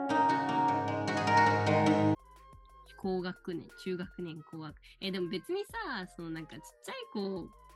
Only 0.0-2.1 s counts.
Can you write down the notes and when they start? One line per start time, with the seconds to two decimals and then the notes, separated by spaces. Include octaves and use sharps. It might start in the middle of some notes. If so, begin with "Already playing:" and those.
Already playing: C#4 F#4
0.09 A#3 D#4
0.29 C#3 F#4
0.49 A#3
0.68 G#2
0.88 G#3
1.07 G#2 F#4
1.17 G#4
1.27 G#3 A#4
1.37 F#4
1.46 G#2
1.66 D#3 G#3
1.86 G#2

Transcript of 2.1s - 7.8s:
高学年、中学年、高学え、でも別にさ、そのなんかちっちゃい子